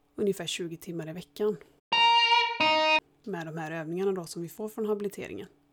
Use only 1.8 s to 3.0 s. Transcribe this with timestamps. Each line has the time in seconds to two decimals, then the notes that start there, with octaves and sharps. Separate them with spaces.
1.93 A#4
2.61 D#4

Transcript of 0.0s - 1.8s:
ungefär 20 timmar i veckan